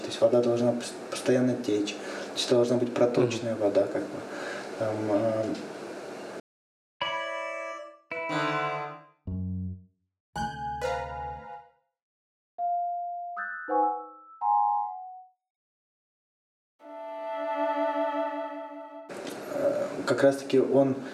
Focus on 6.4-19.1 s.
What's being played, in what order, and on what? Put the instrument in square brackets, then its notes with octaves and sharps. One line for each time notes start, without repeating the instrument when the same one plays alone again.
[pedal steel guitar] E4 C#5 B5 [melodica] D5
[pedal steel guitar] E4 [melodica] B4
[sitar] D3 D#3 [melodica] C5
[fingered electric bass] F#2
[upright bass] D2 C3 [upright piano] G#5 [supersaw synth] F#6 G6
[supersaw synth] B4 F5 A#5 [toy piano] C5 D#5
[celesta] F5
D#6 E6 F#6 G6 A6
D#4 B4 C5 F#5 G#5 C#6
E6
F#5 G#5 A#5 C6
F#5
[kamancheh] D4 E5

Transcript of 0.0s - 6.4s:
То есть вода должна постоянно течь. То есть это должна быть проточная вода, как бы. Там, а,